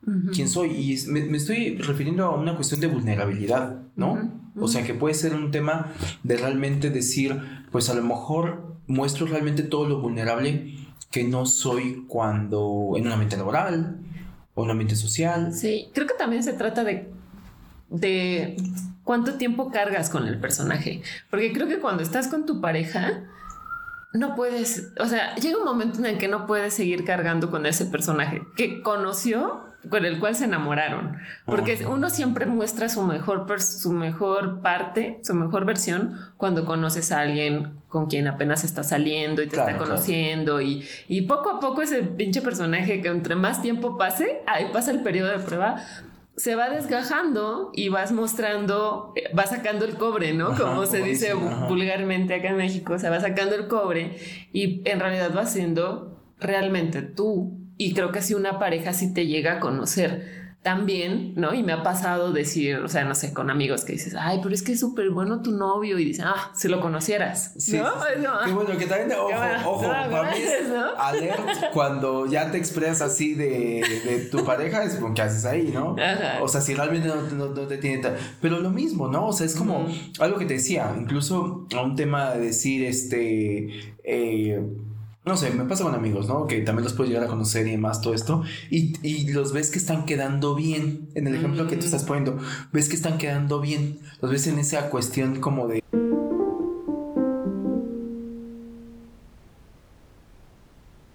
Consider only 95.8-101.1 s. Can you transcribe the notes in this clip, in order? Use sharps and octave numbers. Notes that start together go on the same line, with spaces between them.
A#3
D4
F4
G4
F4
F4
D4
C4
G3
C4
A#3